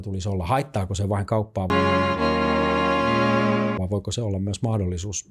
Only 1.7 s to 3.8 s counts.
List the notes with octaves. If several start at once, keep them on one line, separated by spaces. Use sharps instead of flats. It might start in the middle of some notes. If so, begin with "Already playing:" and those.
Already playing: F#2 C#3 G#3 C#4 F4
D#2 D#3 F#3 A#3 C#4 F4
A#2 G#3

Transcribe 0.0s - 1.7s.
tulisi olla? Haittaako se vain kauppaa